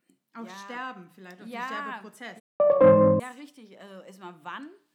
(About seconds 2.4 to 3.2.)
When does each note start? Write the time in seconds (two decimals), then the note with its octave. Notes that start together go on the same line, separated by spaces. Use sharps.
2.60 D5
2.70 C#5
2.81 G#2 E3 G#3 C4 D#4 C5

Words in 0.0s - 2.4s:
Auf ja, Sterben vielleicht, auf ja, den Sterbeprozess.